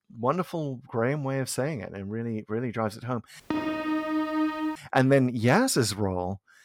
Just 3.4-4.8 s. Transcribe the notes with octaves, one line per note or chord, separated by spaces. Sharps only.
D#4